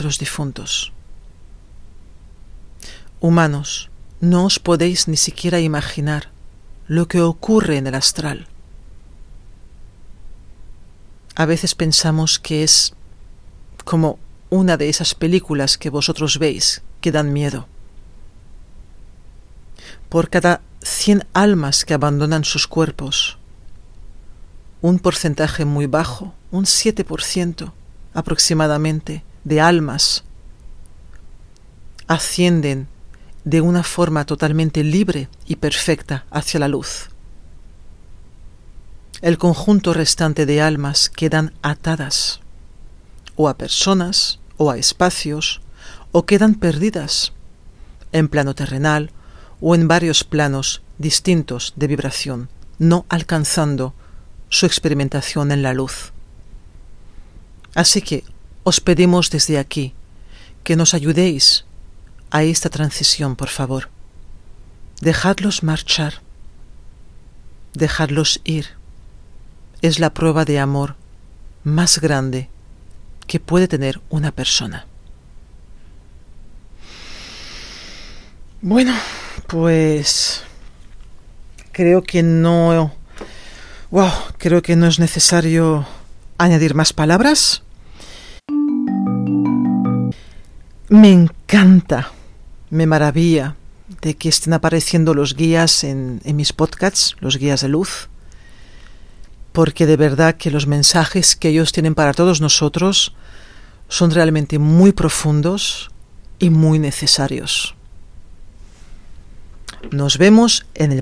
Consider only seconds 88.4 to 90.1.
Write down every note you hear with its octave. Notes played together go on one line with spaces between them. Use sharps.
D4
B3
G3
B2
D4
B3
G3
B2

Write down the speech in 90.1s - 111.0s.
Me encanta, me maravilla de que estén apareciendo los guías en, en, mis podcasts, los guías de luz, porque de verdad que los mensajes que ellos tienen para todos nosotros son realmente muy profundos y muy necesarios. Nos vemos en el